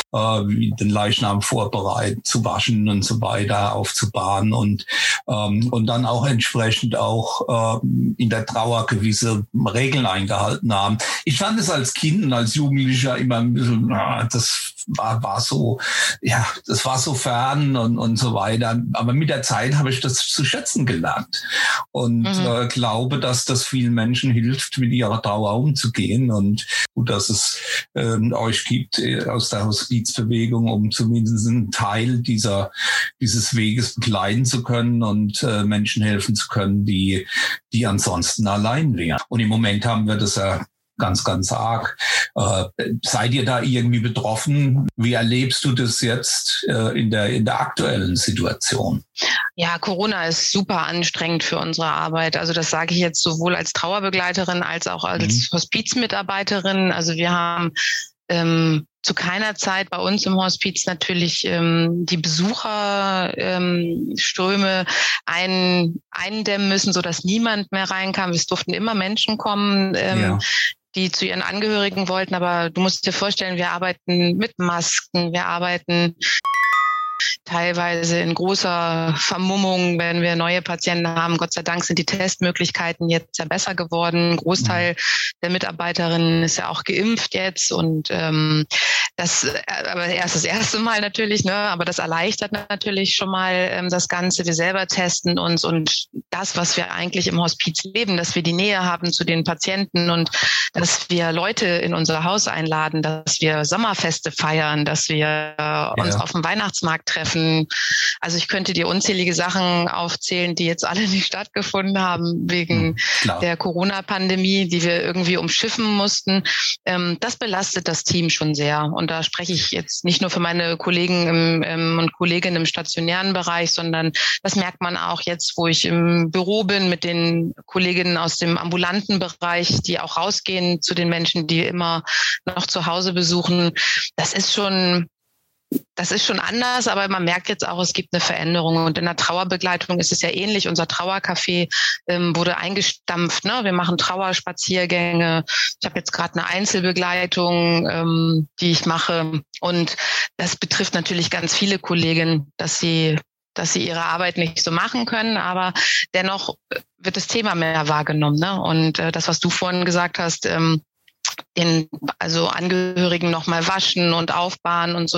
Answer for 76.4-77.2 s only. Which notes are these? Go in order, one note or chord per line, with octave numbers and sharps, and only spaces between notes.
C#6
B6
A6
D#6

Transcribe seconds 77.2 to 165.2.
teilweise in großer Vermummung, wenn wir neue Patienten haben. Gott sei Dank sind die Testmöglichkeiten jetzt ja besser geworden. Ein Großteil mhm. der Mitarbeiterinnen ist ja auch geimpft jetzt und ähm, das, äh, aber erst das erste Mal natürlich, ne? Aber das erleichtert natürlich schon mal ähm, das Ganze. Wir selber testen uns und das, was wir eigentlich im Hospiz leben, dass wir die Nähe haben zu den Patienten und dass wir Leute in unser Haus einladen, dass wir Sommerfeste feiern, dass wir äh, uns ja. auf dem Weihnachtsmarkt treffen. Also ich könnte dir unzählige Sachen aufzählen, die jetzt alle nicht stattgefunden haben wegen hm, der Corona-Pandemie, die wir irgendwie umschiffen mussten. Ähm, das belastet das Team schon sehr. Und da spreche ich jetzt nicht nur für meine Kollegen im, im, und Kolleginnen im stationären Bereich, sondern das merkt man auch jetzt, wo ich im Büro bin mit den Kolleginnen aus dem ambulanten Bereich, die auch rausgehen zu den Menschen, die immer noch zu Hause besuchen. Das ist schon das ist schon anders, aber man merkt jetzt auch, es gibt eine Veränderung. Und in der Trauerbegleitung ist es ja ähnlich. Unser Trauercafé ähm, wurde eingestampft. Ne? Wir machen Trauerspaziergänge. Ich habe jetzt gerade eine Einzelbegleitung, ähm, die ich mache. Und das betrifft natürlich ganz viele Kolleginnen, dass sie dass sie ihre Arbeit nicht so machen können, aber dennoch wird das Thema mehr wahrgenommen. Ne? Und äh, das, was du vorhin gesagt hast, ähm, den also Angehörigen nochmal waschen und aufbahren und so.